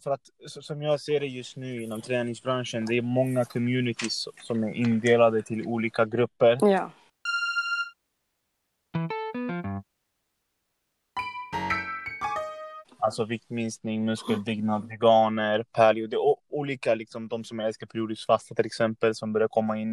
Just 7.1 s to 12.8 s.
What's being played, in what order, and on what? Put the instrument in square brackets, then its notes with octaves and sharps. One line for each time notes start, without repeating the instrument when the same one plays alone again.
[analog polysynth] F6
[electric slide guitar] E3
A4
B3
F3
G2
[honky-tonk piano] B5 D7
F#1 A#5
E6 G6 B6 C#7 D7
C#7
G#5 C#6 D6
D#5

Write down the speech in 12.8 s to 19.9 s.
Alltså viktminskning, muskelbyggnad, veganer, paleo. Det är olika, liksom, de som älskar periodisk fasta till exempel, som börjar komma in